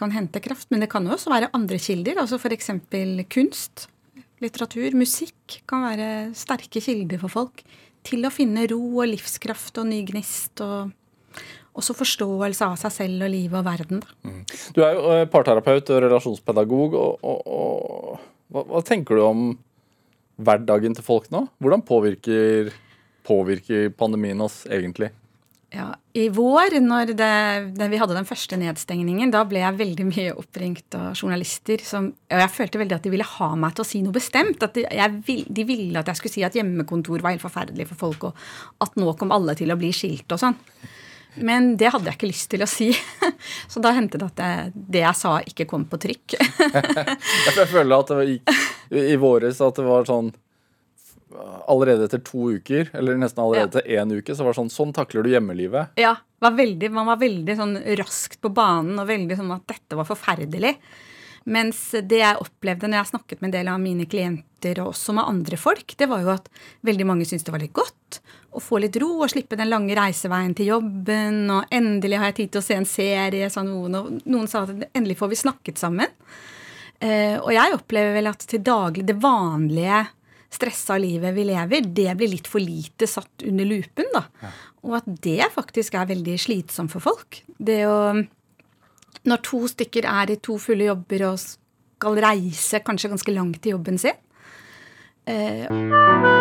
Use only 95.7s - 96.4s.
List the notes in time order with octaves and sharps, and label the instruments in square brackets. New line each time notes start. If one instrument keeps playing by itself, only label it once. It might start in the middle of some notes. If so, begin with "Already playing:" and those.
Already playing: [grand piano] A2
[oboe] D5
[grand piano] F#3 B3 E4
[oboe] B4